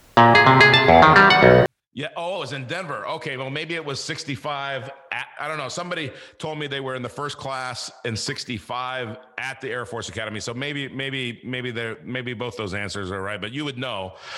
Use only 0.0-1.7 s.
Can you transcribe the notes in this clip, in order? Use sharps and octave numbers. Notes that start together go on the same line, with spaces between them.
A#2
G#4
C3
G#4
A5
E2
D#3
G3
F#5
B1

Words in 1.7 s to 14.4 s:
Yeah. Oh, it was in Denver. Okay. Well, maybe it was 65. At, I don't know. Somebody told me they were in the first class in 65 at the Air Force Academy. So maybe, maybe, maybe there, maybe both those answers are right, but you would know.